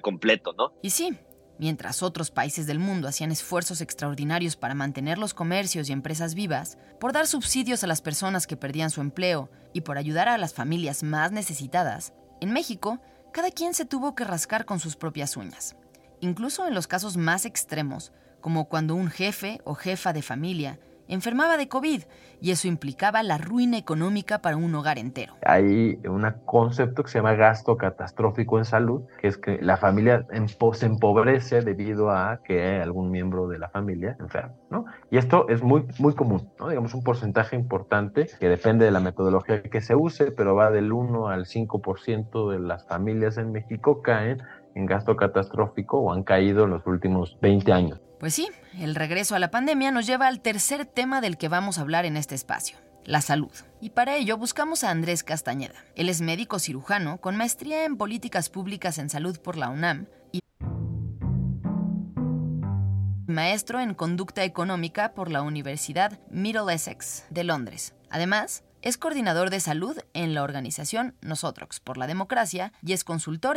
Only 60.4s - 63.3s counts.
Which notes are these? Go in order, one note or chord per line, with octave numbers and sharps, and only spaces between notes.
D1 G#1 E2 A2
B1 F#2 C3 F#3
D#1 F3 G#3 D4
D1 G#1 D#3 B3
G2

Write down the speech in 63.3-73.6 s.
maestro en conducta económica por la Universidad Middle Essex de Londres. Además, es coordinador de salud en la organización Nosotros por la Democracia y es consultor